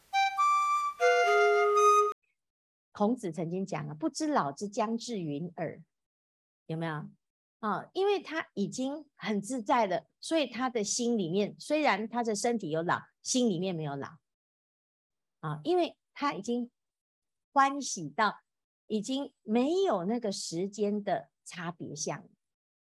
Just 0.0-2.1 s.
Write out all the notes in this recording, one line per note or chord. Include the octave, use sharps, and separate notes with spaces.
G5
D6
B4 F5
G#4
D#6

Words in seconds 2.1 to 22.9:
孔子曾经讲啊，不知老之将至云耳，有没有啊？因为他已经很自在了，所以他的心里面虽然他的身体有老，心里面没有老啊，因为他已经欢喜到已经没有那个时间的差别相